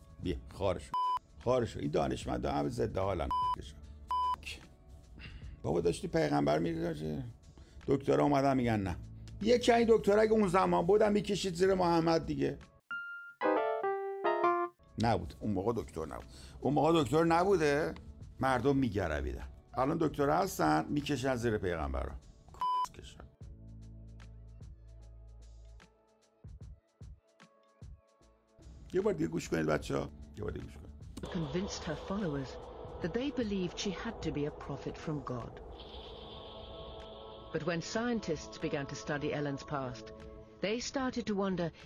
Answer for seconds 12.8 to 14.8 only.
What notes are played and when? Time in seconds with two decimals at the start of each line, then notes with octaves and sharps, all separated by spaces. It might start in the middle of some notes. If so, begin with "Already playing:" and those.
12.91 F6
13.41 D#4 G4 B4 C5 G#5 B5
13.56 A4 D5 E5 F5
13.84 G4
14.24 F4 G#4 D#5 E5 A#5
14.44 F4 C6 D6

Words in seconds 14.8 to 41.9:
نبود. اون موقع دکتر نبود. اون موقع دکتر نبوده. مردم میگرویدن. الان دکتر هستن میکشن زیر پیغمبر رو کشن یه بار دیگه گوش کنید بچه ها یه بار دیگه گوش کنید Convinced her followers that they believed she had to be a prophet from God. But when scientists began to study Ellen's past, they started to wonder